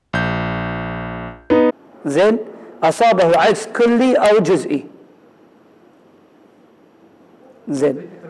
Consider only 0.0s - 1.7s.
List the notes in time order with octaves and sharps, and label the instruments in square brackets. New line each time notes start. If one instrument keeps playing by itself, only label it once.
[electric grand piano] A#1 G6
[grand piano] B3 D#4